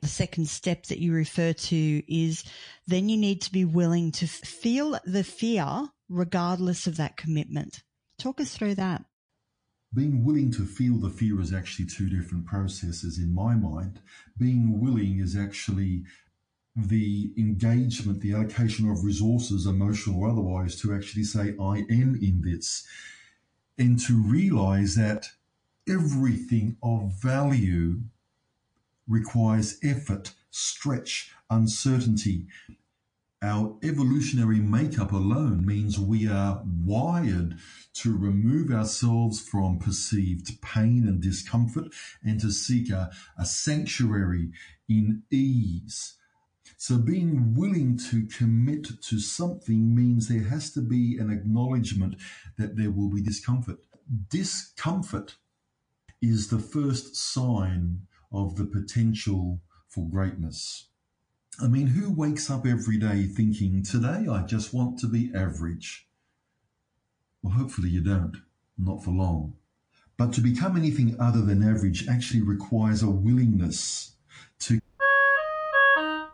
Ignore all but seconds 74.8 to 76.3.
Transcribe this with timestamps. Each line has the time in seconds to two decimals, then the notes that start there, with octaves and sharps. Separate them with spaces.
75.01 C#5
75.37 D#5
75.73 C#5
75.96 D#4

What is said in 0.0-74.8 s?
the second step that you refer to is then you need to be willing to feel the fear regardless of that commitment. Talk us through that. Being willing to feel the fear is actually two different processes in my mind. Being willing is actually the engagement, the allocation of resources, emotional or otherwise, to actually say, I am in this. And to realize that everything of value requires effort, stretch, uncertainty. Our evolutionary makeup alone means we are wired to remove ourselves from perceived pain and discomfort and to seek a, a sanctuary in ease so being willing to commit to something means there has to be an acknowledgement that there will be discomfort. Discomfort is the first sign of the potential for greatness. I mean, who wakes up every day thinking, today I just want to be average? Well, hopefully you don't, not for long. But to become anything other than average actually requires a willingness to